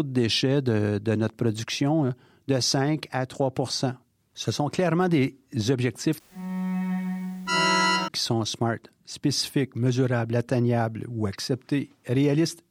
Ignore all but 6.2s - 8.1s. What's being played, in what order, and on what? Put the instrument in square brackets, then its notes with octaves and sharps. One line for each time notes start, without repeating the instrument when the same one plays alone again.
[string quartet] F#3
[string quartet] E3 F#3 D#4 [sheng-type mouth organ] B5 E6 F6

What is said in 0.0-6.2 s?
de déchets de, notre production hein, de 5 à 3% ce sont clairement des objectifs